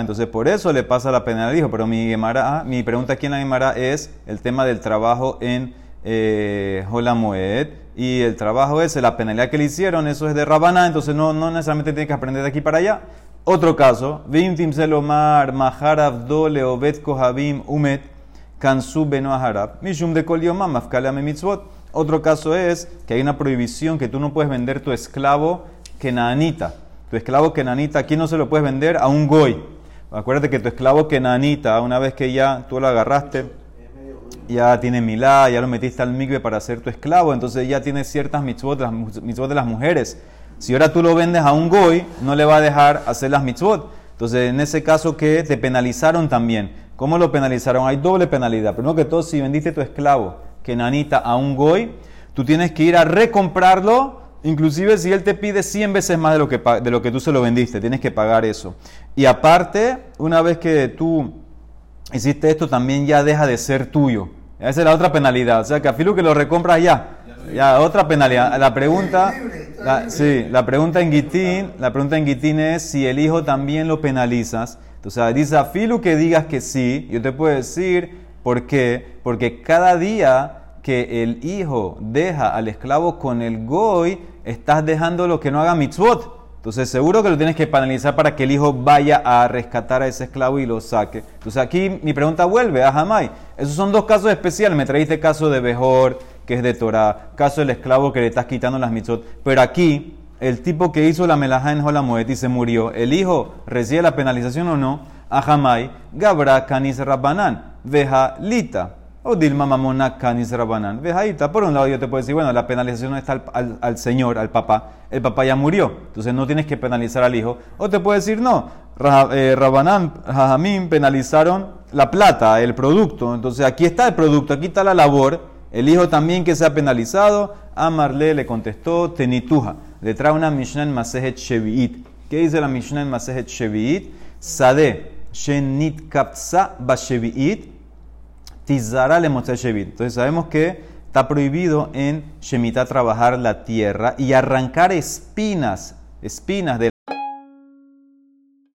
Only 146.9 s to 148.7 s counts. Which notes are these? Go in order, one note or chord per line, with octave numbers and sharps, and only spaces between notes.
C#4 G#5